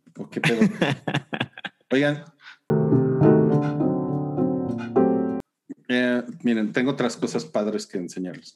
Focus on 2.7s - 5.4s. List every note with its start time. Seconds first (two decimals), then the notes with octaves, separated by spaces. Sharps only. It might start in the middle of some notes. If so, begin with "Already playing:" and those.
Already playing: C3 D#3 A3 D#4 F#4
2.92 C3
3.21 D#3 A3 D#4 F#4
3.49 D3
3.80 F#3 C4 D#4
4.08 D3
4.37 F#3 C4 D#4
4.66 A#2
4.96 F#3 A3 C4 G4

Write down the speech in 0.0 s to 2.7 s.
¿O qué pedo? Oigan,